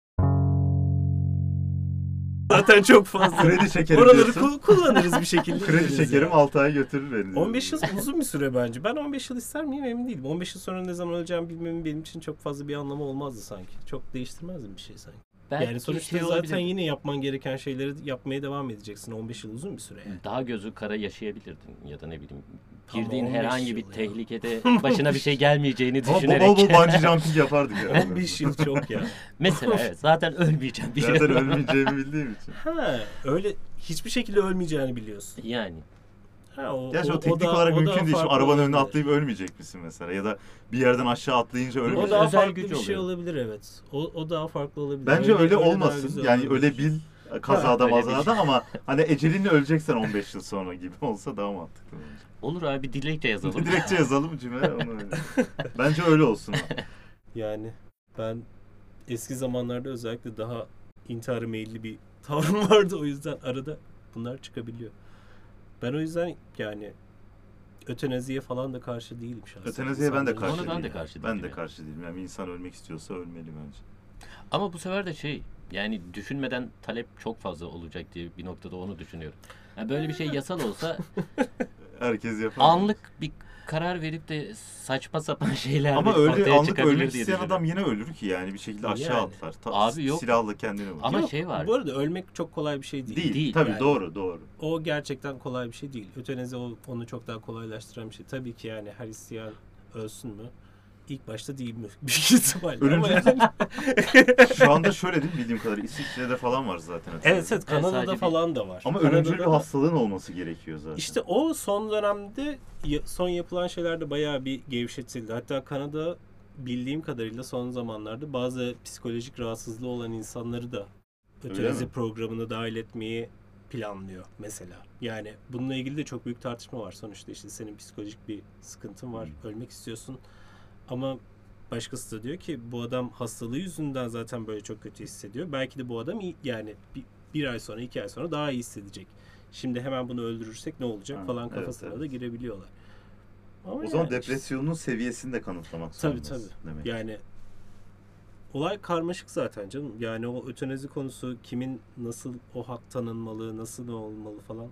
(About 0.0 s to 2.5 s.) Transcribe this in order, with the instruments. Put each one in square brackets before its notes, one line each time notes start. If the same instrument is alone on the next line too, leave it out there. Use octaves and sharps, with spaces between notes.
[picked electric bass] F#2 C#3